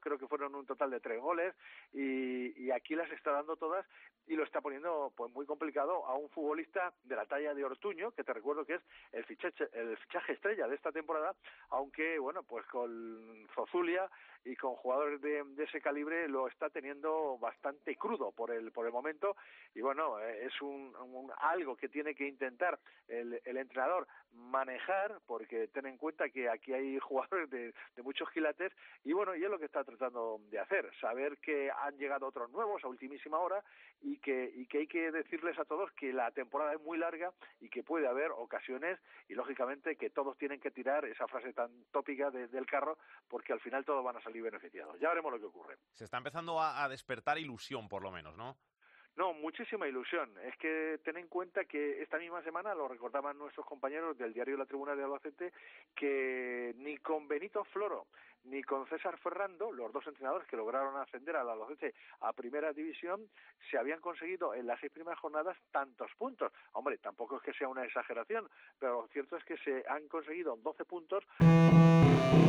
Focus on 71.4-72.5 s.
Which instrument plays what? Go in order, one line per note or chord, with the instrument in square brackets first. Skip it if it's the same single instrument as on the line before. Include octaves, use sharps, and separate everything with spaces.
[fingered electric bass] E3
E3
C3
E3